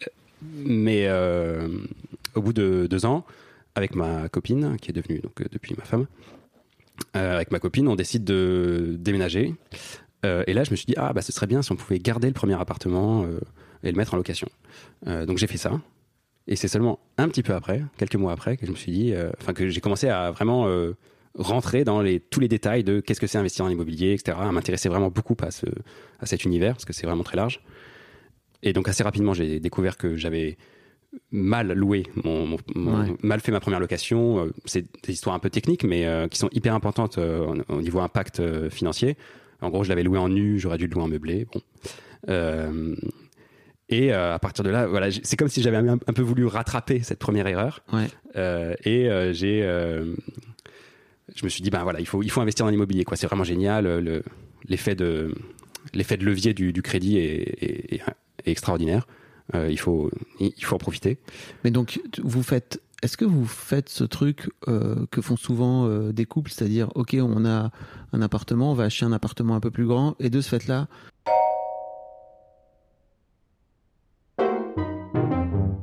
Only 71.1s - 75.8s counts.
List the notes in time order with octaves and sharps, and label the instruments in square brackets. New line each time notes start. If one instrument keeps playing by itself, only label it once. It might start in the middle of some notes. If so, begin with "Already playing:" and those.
[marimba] C5 C#5 D#5 F#5 A#5
[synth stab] A3 A#3 E4 F#4 G4 C5
F#2 D#4 B5
G#2 B2 D#3 G#3 F4 F#4
F2 C4
E2 G2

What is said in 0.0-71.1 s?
Mais euh, au bout de deux ans, avec ma copine, qui est devenue donc depuis ma femme, avec ma copine, on décide de déménager. Et là, je me suis dit, ah, bah, ce serait bien si on pouvait garder le premier appartement et le mettre en location. Donc, j'ai fait ça. Et c'est seulement un petit peu après, quelques mois après, que je me suis dit, enfin, que j'ai commencé à vraiment rentrer dans les, tous les détails de qu'est-ce que c'est investir en immobilier, etc., à m'intéresser vraiment beaucoup à, ce, à cet univers, parce que c'est vraiment très large. Et donc, assez rapidement, j'ai découvert que j'avais mal loué mon, mon- mon- Ouais. mal fait ma première location. Euh, C'est des histoires un peu techniques, mais euh, qui sont hyper importantes euh, au au niveau impact euh, financier. En gros, je l'avais loué en nu, j'aurais dû le louer en meublé. Bon. Et à partir de là, voilà, c'est comme si j'avais un, un peu voulu rattraper cette première erreur. Ouais. Et j'ai, je me suis dit, ben voilà, il faut, il faut investir dans l'immobilier, quoi. C'est vraiment génial. euh, Le, l'effet de, l'effet de levier du, du crédit est, est- est- est extraordinaire. Euh, il faut, il faut en profiter. Mais donc, vous faites. Est-ce que vous faites ce truc euh, que font souvent euh, des couples, c'est-à-dire, ok, on a un appartement, on va acheter un appartement un peu plus grand, et de ce fait-là,